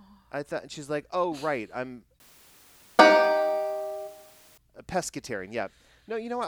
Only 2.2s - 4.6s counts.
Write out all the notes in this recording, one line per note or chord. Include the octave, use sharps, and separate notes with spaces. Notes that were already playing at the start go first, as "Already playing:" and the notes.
D#4 G4 F#5